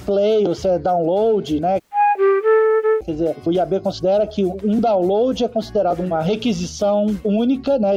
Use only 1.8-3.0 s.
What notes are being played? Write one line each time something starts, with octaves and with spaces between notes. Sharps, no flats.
G#5
G4
A4
A4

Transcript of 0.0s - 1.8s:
play ou se é download, né?